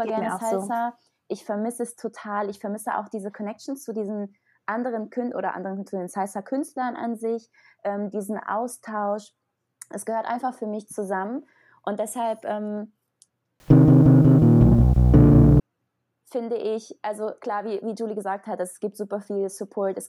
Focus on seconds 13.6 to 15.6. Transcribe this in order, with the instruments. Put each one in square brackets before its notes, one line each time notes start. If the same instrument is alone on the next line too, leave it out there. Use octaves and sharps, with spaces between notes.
[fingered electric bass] C3 D#3
C3
C3
C3
A#2
B1
B1
B1
A#2 D3
B1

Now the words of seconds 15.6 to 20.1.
finde ich, also klar, wie, wie Julie gesagt hat, es gibt super viel Support, es